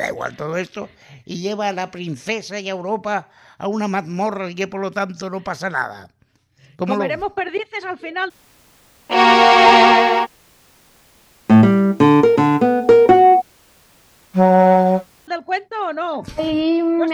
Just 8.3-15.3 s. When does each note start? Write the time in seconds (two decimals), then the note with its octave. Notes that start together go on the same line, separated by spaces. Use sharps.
9.13 A#3 F#4 G4 A#4
11.49 A2
11.63 G3
12.00 D3
12.23 A#4
12.37 D3
12.61 B3
12.89 A#4
13.09 F#4
14.35 F#3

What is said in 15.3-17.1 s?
del cuento o no? Sí, me